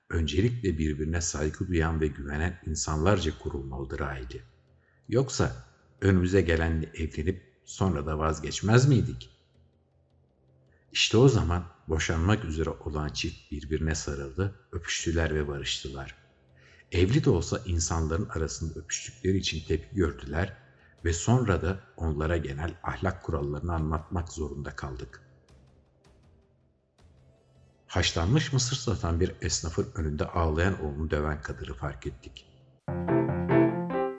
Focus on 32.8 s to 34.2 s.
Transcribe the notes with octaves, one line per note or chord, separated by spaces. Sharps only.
F2
C3 E3 A3 E4
F2
C3 E3 A3 E4
F3
C4 G4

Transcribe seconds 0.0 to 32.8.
öncelikle birbirine saygı duyan ve güvenen insanlarca kurulmalıdır aile. Yoksa önümüze gelenle evlenip sonra da vazgeçmez miydik? İşte o zaman boşanmak üzere olan çift birbirine sarıldı, öpüştüler ve barıştılar. Evli de olsa insanların arasında öpüştükleri için tepki gördüler ve sonra da onlara genel ahlak kurallarını anlatmak zorunda kaldık. Haşlanmış mısır satan bir esnafın önünde ağlayan oğlunu döven kadını fark ettik.